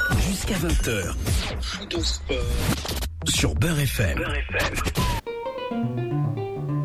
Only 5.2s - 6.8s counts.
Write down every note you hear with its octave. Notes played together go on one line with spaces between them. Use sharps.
A#4
C5
B4
A#3
B2
F4
D3
A2
G4
D2
D3